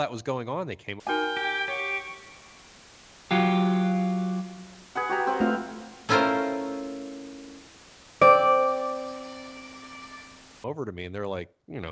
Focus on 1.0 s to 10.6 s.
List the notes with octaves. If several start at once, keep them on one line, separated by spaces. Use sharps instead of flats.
D#4 F#4 A#4 G5 G#5
G4
G4 C#5 F#5 C#6
F#3 F4 G4
G#4 B4 F#5
F#4 G4 A#5
C4 B4 F#5
A3 C4 F4 F5
A3 C#4 E4 F4 A#4 C5
C4 D5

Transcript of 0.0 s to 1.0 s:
that was going on, they came